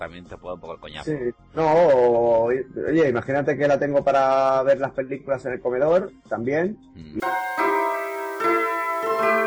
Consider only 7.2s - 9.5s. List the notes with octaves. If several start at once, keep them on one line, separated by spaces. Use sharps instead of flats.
C5 F#5 A#5
D#4 E4 G4
E4 A4
A4 C6
A3 G4